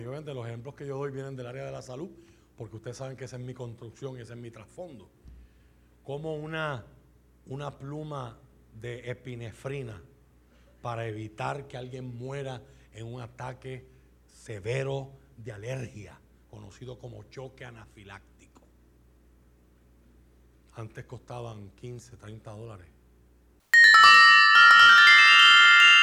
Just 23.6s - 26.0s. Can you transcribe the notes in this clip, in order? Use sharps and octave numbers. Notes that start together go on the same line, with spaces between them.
A#6
A6
E6
D6
E6
F6
E6
F6
G6
A6
C7
E7
F7
G7
F7